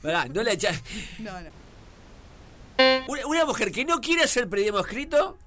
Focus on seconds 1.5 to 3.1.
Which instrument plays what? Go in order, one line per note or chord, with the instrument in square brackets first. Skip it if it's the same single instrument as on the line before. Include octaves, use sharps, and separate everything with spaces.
[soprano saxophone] C4